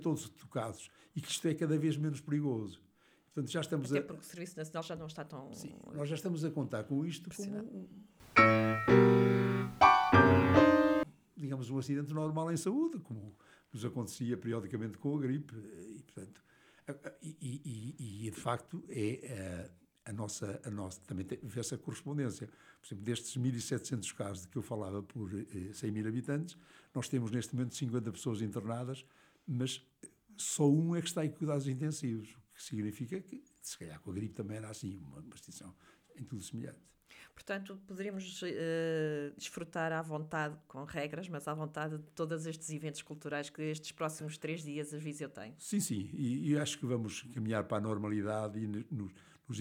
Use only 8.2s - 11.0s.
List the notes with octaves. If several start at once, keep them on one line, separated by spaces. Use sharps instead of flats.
A2 C#5 E6 A#6 C#7 D7
B2 G3 A#4
F#5 G5 A5 B5 C#6 D6
G1 F#2 C3 A#4 D6 G6
D4 D#4 C5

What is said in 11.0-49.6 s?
digamos, um acidente normal em saúde, como nos acontecia periodicamente com a gripe. E, portanto, e, e, e de facto, é a, a nossa, a nossa também vê-se a correspondência. Por exemplo, destes 1.700 casos de que eu falava por 100 eh, mil habitantes, nós temos neste momento 50 pessoas internadas, mas só um é que está em cuidados intensivos, o que significa que, se calhar com a gripe também era assim, uma, uma extinção em tudo semelhante. Portanto, poderemos uh, desfrutar à vontade, com regras, mas à vontade de todos estes eventos culturais que estes próximos três dias a Viseu tem. Sim, sim, e, e acho que vamos caminhar para a normalidade e nos, nos